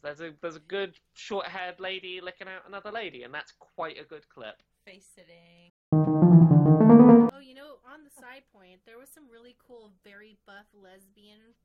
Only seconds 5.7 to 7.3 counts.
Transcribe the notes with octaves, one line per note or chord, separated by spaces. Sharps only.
D#3
D#3
F3
E3
D#3
D3
D#3
A3
A#3
B3
A#3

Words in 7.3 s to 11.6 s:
Oh, you know, on the side point, there was some really cool, very buff lesbian